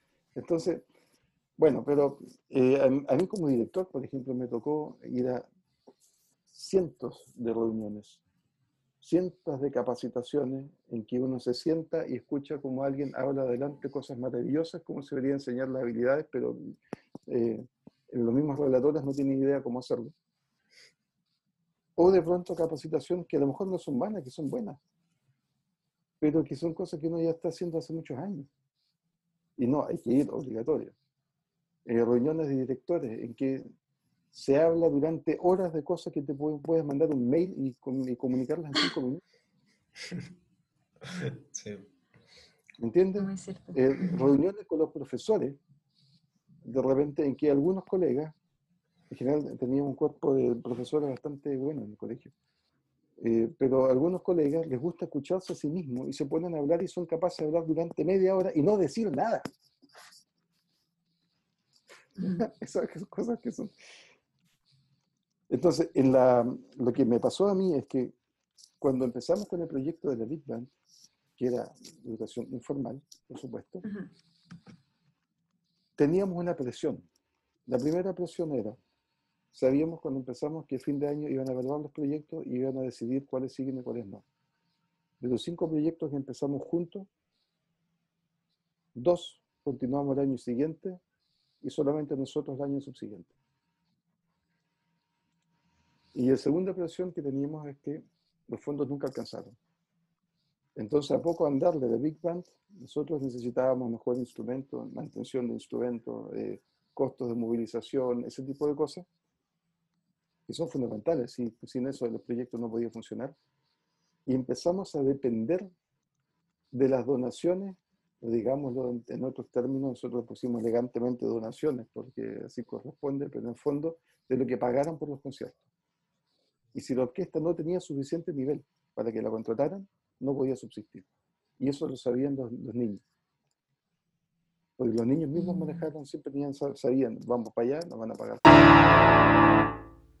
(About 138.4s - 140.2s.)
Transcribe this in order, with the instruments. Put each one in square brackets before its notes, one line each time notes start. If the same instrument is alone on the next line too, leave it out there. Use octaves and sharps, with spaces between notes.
[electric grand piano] A1 D2 D4 E4 A#5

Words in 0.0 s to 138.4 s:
Entonces, bueno, pero eh, a, mí como director, por ejemplo, me tocó ir a cientos de reuniones cientos de capacitaciones en que uno se sienta y escucha como alguien habla adelante cosas maravillosas, como se debería enseñar las habilidades, pero eh, los mismos relatores no tienen idea cómo hacerlo. O de pronto capacitación que a lo mejor no son malas, que son buenas, pero que son cosas que uno ya está haciendo hace muchos años. Y no, hay que ir obligatorio. Eh, reuniones de directores en que se habla durante horas de cosas que te puedes mandar un mail y, comunicarlas en cinco minutos. Sí. ¿Me entiendes? Eh, reuniones con los profesores, de repente en que algunos colegas, en general tenía un cuerpo de profesores bastante bueno en el colegio, eh, pero a algunos colegas les gusta escucharse a sí mismos y se ponen a hablar y son capaces de hablar durante media hora y no decir nada. Mm. Esas cosas que son entonces, en la, lo que me pasó a mí es que cuando empezamos con el proyecto de la Big Band, que era educación informal, por supuesto, teníamos una presión. La primera presión era, sabíamos cuando empezamos que a fin de año iban a evaluar los proyectos y iban a decidir cuáles siguen y cuáles no. De los cinco proyectos que empezamos juntos, dos continuamos el año siguiente y solamente nosotros el año subsiguiente. Y la segunda presión que teníamos es que los fondos nunca alcanzaron. Entonces, a poco andar de Big Band, nosotros necesitábamos mejor instrumento, mantención de instrumentos, eh, costos de movilización, ese tipo de cosas, que son fundamentales. Si, sin eso el proyecto no podía funcionar. Y empezamos a depender de las donaciones, digámoslo en otros términos, nosotros pusimos elegantemente donaciones, porque así corresponde, pero en el fondo de lo que pagaran por los conciertos. Y si la orquesta no tenía suficiente nivel para que la contrataran, no podía subsistir. Y eso lo sabían los, niños. Porque los niños mismos manejaron, siempre tenían, sabían, vamos para allá, nos van a pagar